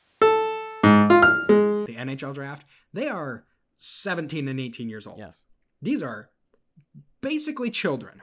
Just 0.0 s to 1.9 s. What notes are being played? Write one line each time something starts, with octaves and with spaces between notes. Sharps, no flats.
A4
G#2
F4
F6
G#3